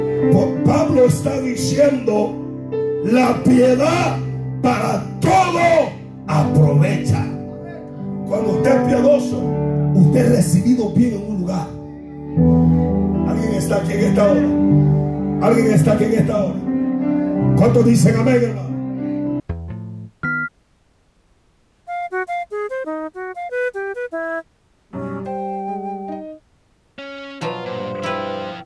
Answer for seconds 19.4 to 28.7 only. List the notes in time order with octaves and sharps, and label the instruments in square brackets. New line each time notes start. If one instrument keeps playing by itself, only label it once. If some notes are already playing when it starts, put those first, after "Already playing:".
[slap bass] E2
A2 F3
[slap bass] D#3 B3 [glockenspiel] F6 B6
[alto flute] F5
F#4
F5
G#4
C5
D#4
F#4
F5
B4
G4
B4
E4
[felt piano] B1 F#2 [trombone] G3 [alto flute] C#4
[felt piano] C5 [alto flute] G5
[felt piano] G#3
D#4 D#5
[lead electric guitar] C#4
[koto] B2 F3 F#3 [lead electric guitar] F4
[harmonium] G2 C5 [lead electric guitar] A#2
[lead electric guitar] F3 G5 [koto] E4 B4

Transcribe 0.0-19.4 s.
Pablo está diciendo la piedad para todo aprovecha. Cuando usted es piadoso, usted es recibido bien en un lugar. Alguien está aquí en esta hora. Alguien está aquí en esta hora. ¿Cuántos dicen amén, hermano?